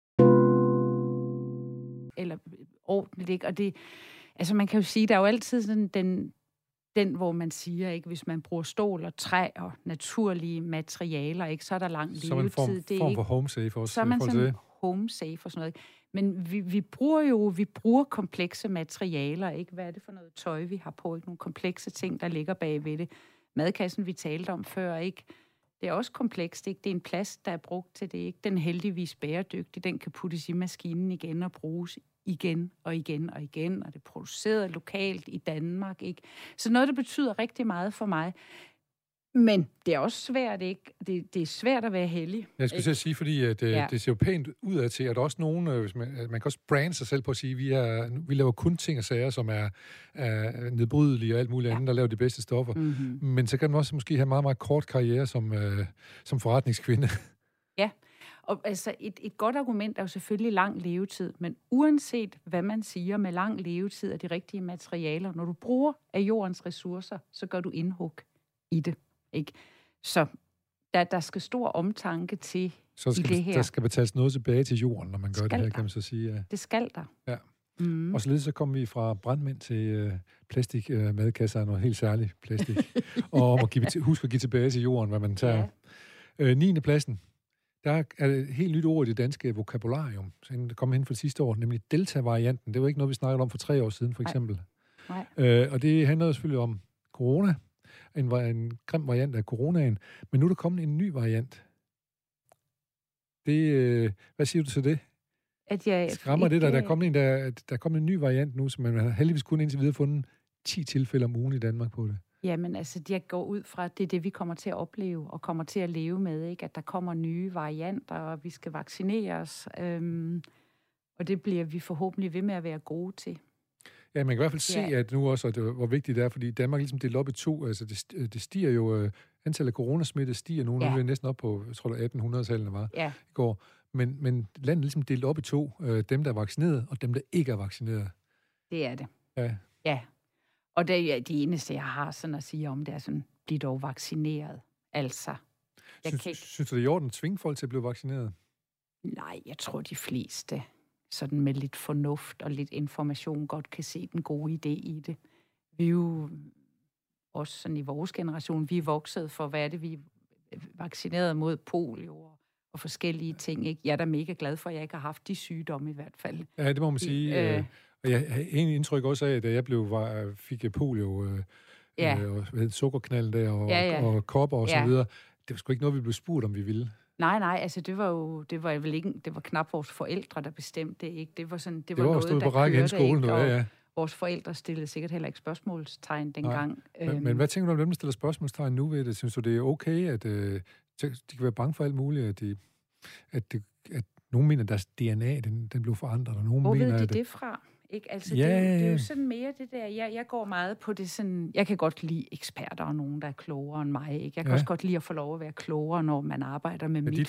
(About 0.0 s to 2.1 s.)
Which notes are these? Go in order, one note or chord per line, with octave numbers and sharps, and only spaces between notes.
C3 G#3 B3 D4 F4 B4